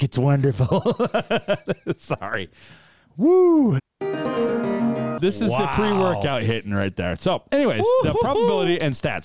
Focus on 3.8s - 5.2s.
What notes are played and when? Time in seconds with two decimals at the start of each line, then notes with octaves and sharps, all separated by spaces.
4.01 D#3 G4
4.13 D#3 D#4
4.25 C4
4.33 A#3 F4
4.48 G#3 A#3
4.63 D#3 G3
4.79 C#3 A#3
4.95 C3 D#4